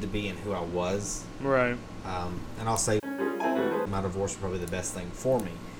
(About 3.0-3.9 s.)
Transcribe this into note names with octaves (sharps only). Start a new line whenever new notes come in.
C#4
G3 C#4 F4 G#4
C4 E4 G#5
E3 G3 A3 F#4 B4
G#4 B4 C5 A5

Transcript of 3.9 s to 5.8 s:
my divorce was probably the best thing for me.